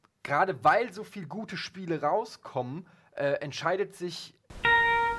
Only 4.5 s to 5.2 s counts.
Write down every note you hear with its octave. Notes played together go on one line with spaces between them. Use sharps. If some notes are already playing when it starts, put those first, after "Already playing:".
A#4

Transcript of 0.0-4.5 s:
gerade weil so viele gute Spiele rauskommen, äh, entscheidet sich